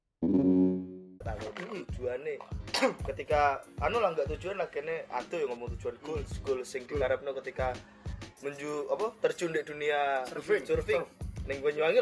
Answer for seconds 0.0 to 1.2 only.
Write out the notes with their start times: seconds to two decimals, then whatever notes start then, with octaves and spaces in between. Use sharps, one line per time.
0.22 E2
0.27 G2
0.33 F#2
0.38 C#3
0.43 F#2